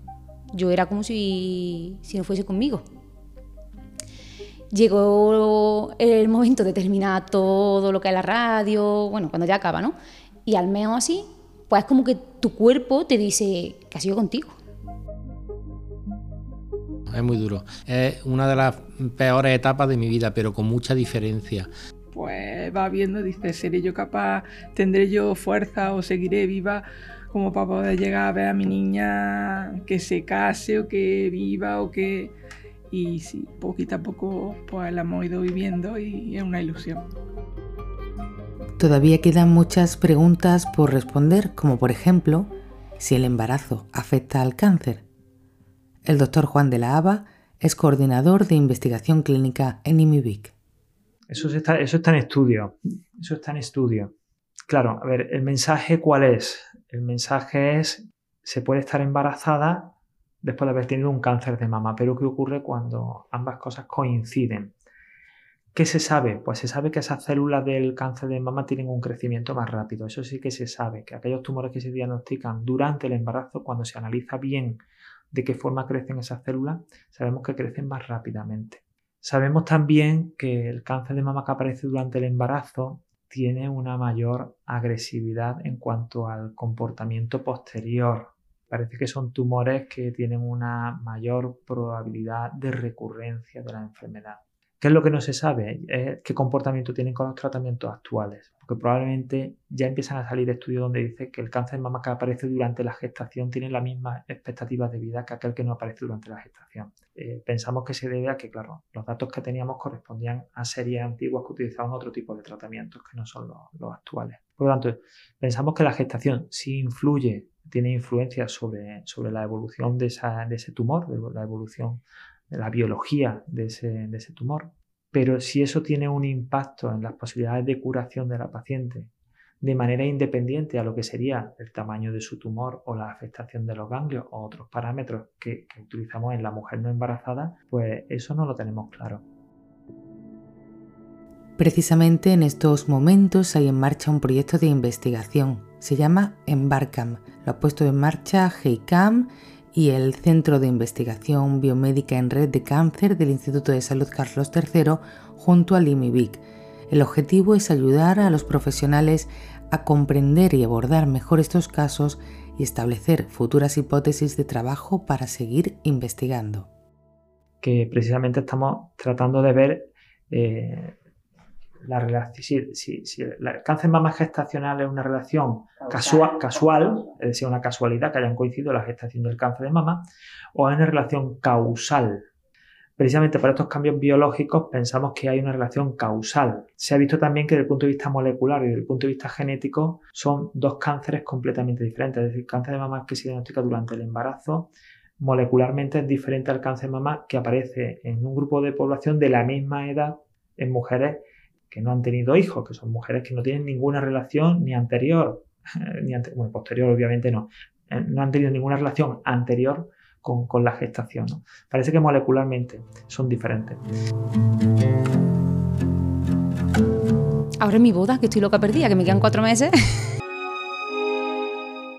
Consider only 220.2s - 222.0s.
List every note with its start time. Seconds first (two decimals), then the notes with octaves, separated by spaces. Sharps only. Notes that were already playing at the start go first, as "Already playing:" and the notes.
Already playing: C#4 F#4 D#6
220.85 C4 D#4 G#4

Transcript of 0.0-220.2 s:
Yo era como si, si no fuese conmigo. Llegó el momento de terminar todo lo que es la radio, bueno, cuando ya acaba, ¿no? Y al menos así, pues es como que tu cuerpo te dice que ha sido contigo. Es muy duro. Es una de las peores etapas de mi vida, pero con mucha diferencia pues va viendo, dice, ¿seré yo capaz, tendré yo fuerza o seguiré viva como para poder llegar a ver a mi niña que se case o que viva o que... Y sí, poquito a poco pues la hemos ido viviendo y es una ilusión. Todavía quedan muchas preguntas por responder, como por ejemplo, si el embarazo afecta al cáncer. El doctor Juan de la Haba es coordinador de investigación clínica en IMIBIC. Eso está, eso está en estudio. Eso está en estudio. Claro, a ver, ¿el mensaje cuál es? El mensaje es, se puede estar embarazada después de haber tenido un cáncer de mama, pero ¿qué ocurre cuando ambas cosas coinciden? ¿Qué se sabe? Pues se sabe que esas células del cáncer de mama tienen un crecimiento más rápido. Eso sí que se sabe, que aquellos tumores que se diagnostican durante el embarazo, cuando se analiza bien de qué forma crecen esas células, sabemos que crecen más rápidamente. Sabemos también que el cáncer de mama que aparece durante el embarazo tiene una mayor agresividad en cuanto al comportamiento posterior. Parece que son tumores que tienen una mayor probabilidad de recurrencia de la enfermedad. ¿Qué es lo que no se sabe? ¿Qué comportamiento tienen con los tratamientos actuales? Porque probablemente ya empiezan a salir estudios donde dice que el cáncer de mama que aparece durante la gestación tiene la misma expectativa de vida que aquel que no aparece durante la gestación. Eh, pensamos que se debe a que, claro, los datos que teníamos correspondían a series antiguas que utilizaban otro tipo de tratamientos que no son los, actuales. Por lo tanto, pensamos que la gestación sí influye, tiene influencia sobre, sobre la evolución de, de ese tumor, de la evolución la biología de ese, tumor. Pero si eso tiene un impacto en las posibilidades de curación de la paciente de manera independiente a lo que sería el tamaño de su tumor o la afectación de los ganglios o otros parámetros que, que, utilizamos en la mujer no embarazada, pues eso no lo tenemos claro. Precisamente en estos momentos hay en marcha un proyecto de investigación. Se llama Embarcam. Lo ha puesto en marcha GEICAM y el Centro de Investigación Biomédica en Red de Cáncer del Instituto de Salud Carlos III junto al IMIBIC. El objetivo es ayudar a los profesionales a comprender y abordar mejor estos casos y establecer futuras hipótesis de trabajo para seguir investigando. Que precisamente estamos tratando de ver eh, la relación, si, el cáncer mama gestacional es una relación casual, casual, es decir, una casualidad que hayan coincidido la gestación del cáncer de mama, o es una relación causal. Precisamente por estos cambios biológicos pensamos que hay una relación causal. Se ha visto también que desde el punto de vista molecular y desde el punto de vista genético son dos cánceres completamente diferentes. Es decir, el cáncer de mama que se diagnostica durante el embarazo molecularmente es diferente al cáncer de mama que aparece en un grupo de población de la misma edad en mujeres que no han tenido hijos, que son mujeres que no tienen ninguna relación ni anterior, ni bueno, posterior obviamente no, eh, no han tenido ninguna relación anterior con, la gestación. Parece que molecularmente son diferentes. Ahora es mi boda, que estoy loca perdida, que me quedan cuatro meses